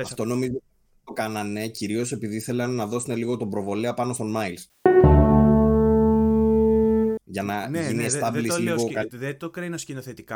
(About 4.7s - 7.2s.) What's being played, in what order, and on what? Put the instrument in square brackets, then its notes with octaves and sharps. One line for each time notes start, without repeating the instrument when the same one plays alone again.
[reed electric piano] F#4
[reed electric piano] D2 [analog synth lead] A3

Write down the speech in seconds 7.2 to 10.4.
Για να ναι, γίνει ναι, establish δεν το λίγο. Σκη... Δεν το κρίνω σκηνοθετικά.